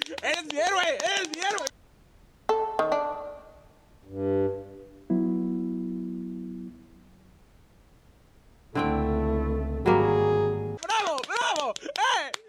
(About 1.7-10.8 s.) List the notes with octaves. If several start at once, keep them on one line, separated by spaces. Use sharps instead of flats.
A4
D#3
D4
G2
F#3 B3 E4
C#2 D3 A3 C4 E4 G5
G#1 F#3 G3 A#3 G#4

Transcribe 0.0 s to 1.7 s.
¡Eres mi héroe! ¡Eres mi héroe!